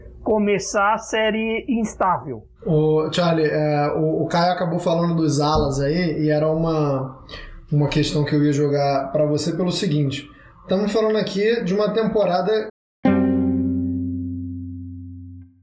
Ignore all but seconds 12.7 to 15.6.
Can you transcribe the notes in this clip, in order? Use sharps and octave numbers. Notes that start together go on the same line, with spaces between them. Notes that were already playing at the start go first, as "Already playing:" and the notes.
F#2 G3 C4